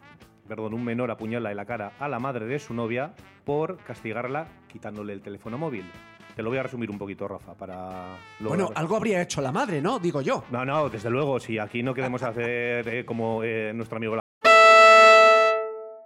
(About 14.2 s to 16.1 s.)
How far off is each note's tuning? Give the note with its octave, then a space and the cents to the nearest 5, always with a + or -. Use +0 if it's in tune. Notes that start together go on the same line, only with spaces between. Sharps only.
A4 +0 E5 +0